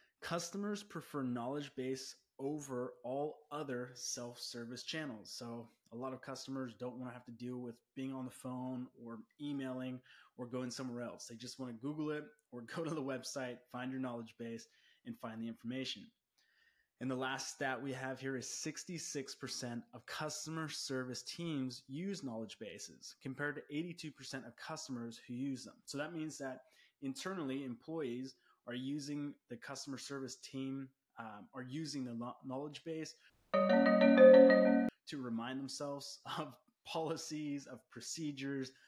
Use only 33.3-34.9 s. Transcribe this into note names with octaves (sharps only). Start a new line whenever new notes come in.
G3 C#5
A#3 C#4 C#5
G3 D#5
A#3 C#4 C#5
G3 C5
A#3 C#4 C#5
G3 D#5
A#3 C#4